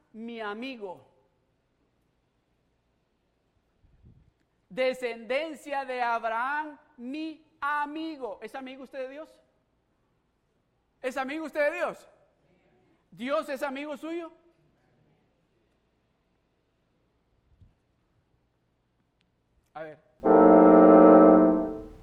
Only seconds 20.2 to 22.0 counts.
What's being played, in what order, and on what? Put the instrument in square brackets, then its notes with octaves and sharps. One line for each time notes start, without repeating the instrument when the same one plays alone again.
[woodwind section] F#2 A2 C3 F#3 A#3 D#4